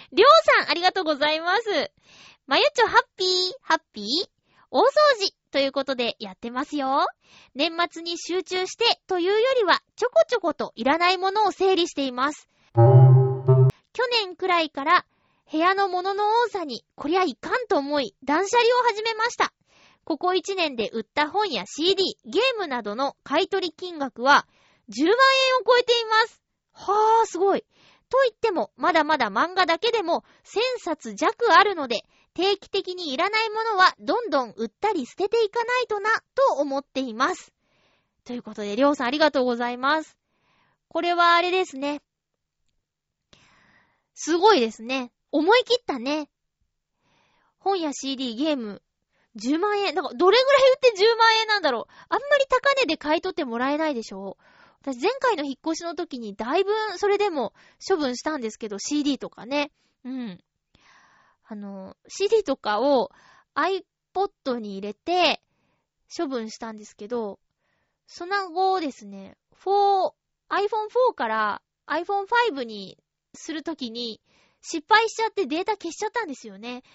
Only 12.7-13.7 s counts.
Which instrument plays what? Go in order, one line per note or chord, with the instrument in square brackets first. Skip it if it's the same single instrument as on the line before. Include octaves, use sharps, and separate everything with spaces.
[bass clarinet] A#2
C3
C3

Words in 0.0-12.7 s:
りょうさん、ありがとうございます。まゆちょハッピー、ハッピー大掃除ということでやってますよ。年末に集中してというよりは、ちょこちょこといらないものを整理しています。